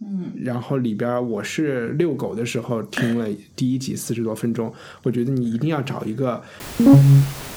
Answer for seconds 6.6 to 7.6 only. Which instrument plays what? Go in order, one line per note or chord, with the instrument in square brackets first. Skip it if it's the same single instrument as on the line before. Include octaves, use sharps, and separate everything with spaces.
[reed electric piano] A#3
C#4
C#3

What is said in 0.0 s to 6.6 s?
嗯，然后里边我是遛狗的时候听了第一集四十多分钟，我觉得你一定要找一个，